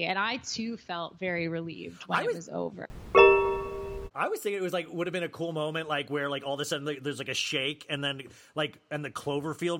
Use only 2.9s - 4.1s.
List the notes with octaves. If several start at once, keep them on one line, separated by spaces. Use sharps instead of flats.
G4 A#4 D#5 A#5